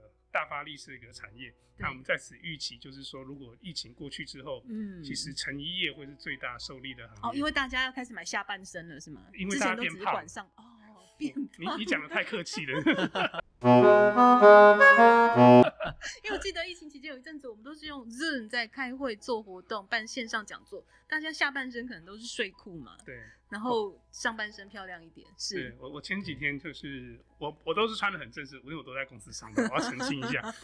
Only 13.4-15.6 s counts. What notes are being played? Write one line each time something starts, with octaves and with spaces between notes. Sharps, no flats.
B2
G#3
B3
G#3
C#5
A#3
B2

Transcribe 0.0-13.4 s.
大发利市的一个产业，那我们在此预期就是说，如果疫情过去之后，嗯，其实成衣业会是最大受力的行业。哦，因为大家要开始买下半身了，是吗？因为大家变胖。你你讲的太客气了。